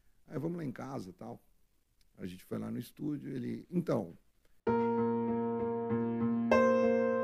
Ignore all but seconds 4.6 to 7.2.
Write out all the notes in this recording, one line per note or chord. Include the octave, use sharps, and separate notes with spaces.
A#2 A#4
A#2
A#3
A#3
A#2
A#2
A#3 C5
A#3